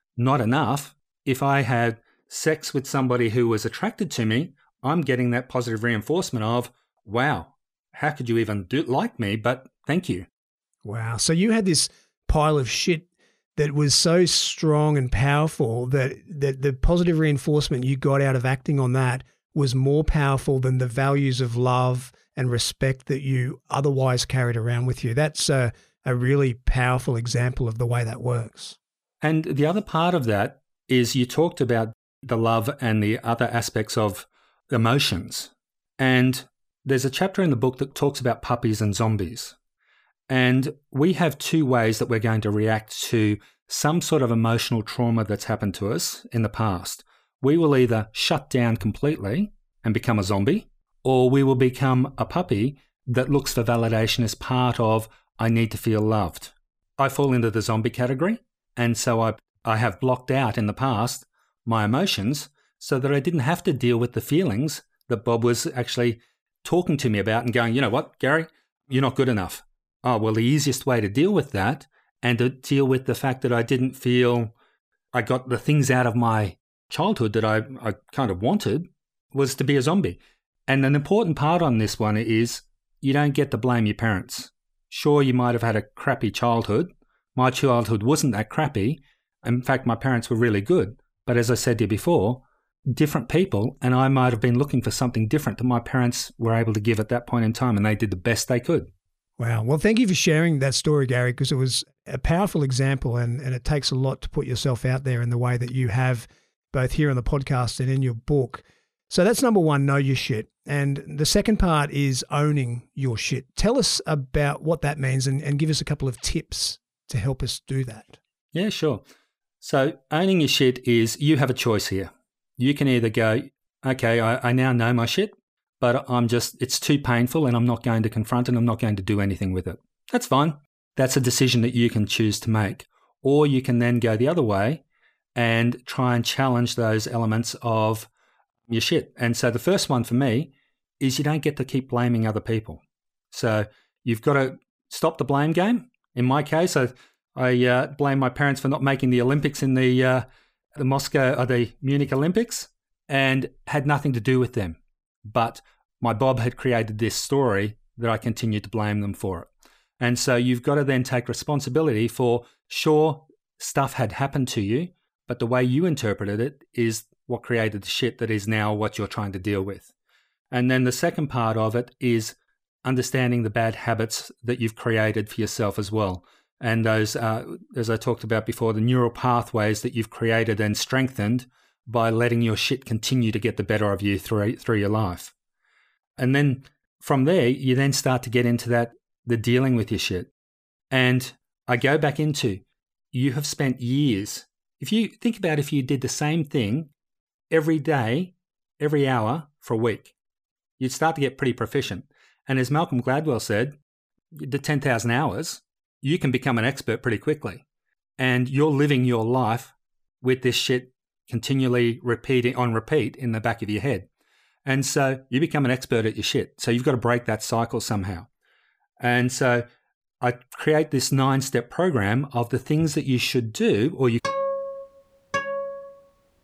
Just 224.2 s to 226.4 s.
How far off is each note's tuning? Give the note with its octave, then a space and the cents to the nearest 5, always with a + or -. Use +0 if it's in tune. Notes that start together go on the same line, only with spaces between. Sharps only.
C#5 -20
C#5 +0